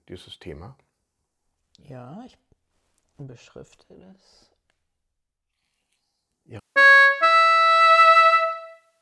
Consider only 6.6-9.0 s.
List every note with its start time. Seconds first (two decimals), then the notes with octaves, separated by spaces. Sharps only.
6.77 C#5
7.23 E5